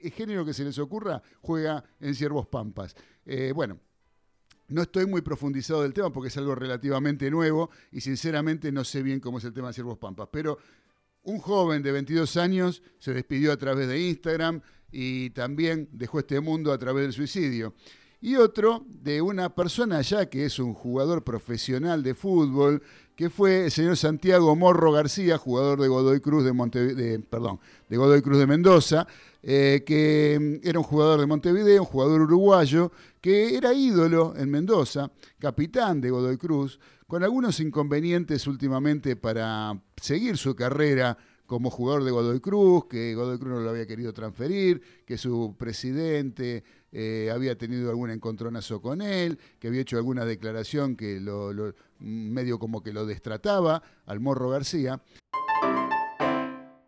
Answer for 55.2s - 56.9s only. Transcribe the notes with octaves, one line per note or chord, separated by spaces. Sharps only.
C6
A5
C6
C3 G3 E4 D6
C6
A5
D3 C4 E4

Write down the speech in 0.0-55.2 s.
género que se les ocurra, juega en Ciervos Pampas. Eh, bueno, no estoy muy profundizado del tema porque es algo relativamente nuevo y sinceramente no sé bien cómo es el tema de Ciervos Pampas, pero un joven de 22 años se despidió a través de Instagram y también dejó este mundo a través del suicidio y otro de una persona ya que es un jugador profesional de fútbol, que fue el señor Santiago Morro García, jugador de Godoy Cruz de, Montevideo, perdón, de Godoy Cruz de Mendoza, eh, que mm, era un jugador de Montevideo, un jugador uruguayo, que era ídolo en Mendoza, capitán de Godoy Cruz, con algunos inconvenientes últimamente para seguir su carrera como jugador de Godoy Cruz, que Godoy Cruz no lo había querido transferir, que su presidente eh, había tenido algún encontronazo con él, que había hecho alguna declaración que lo, medio como que lo destrataba al Morro García.